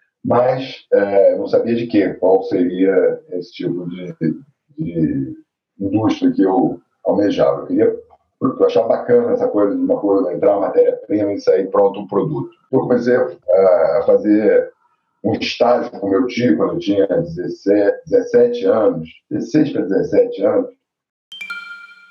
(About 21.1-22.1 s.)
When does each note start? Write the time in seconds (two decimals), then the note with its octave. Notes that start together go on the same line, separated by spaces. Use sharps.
21.32 G7
21.41 D7
21.50 F6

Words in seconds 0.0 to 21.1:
Mas é, não sabia de quê, qual seria esse tipo de, de indústria que eu almejava. Eu queria eu achava bacana essa coisa de uma coisa, entrar uma matéria-prima e sair pronto um produto. Eu comecei a fazer um estágio com meu tio quando eu tinha 17, 17 anos, 16 para 17 anos.